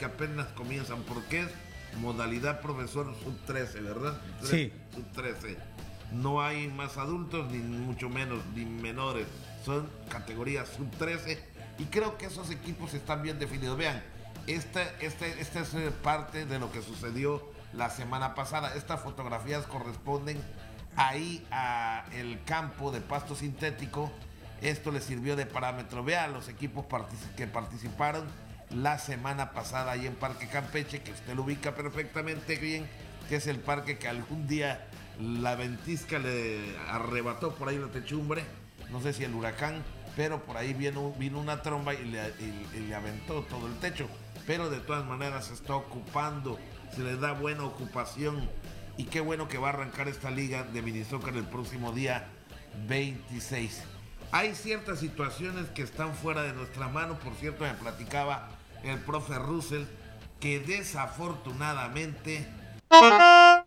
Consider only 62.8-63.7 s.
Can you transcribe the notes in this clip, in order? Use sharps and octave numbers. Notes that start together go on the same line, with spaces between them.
E4
A#3
G#3
F4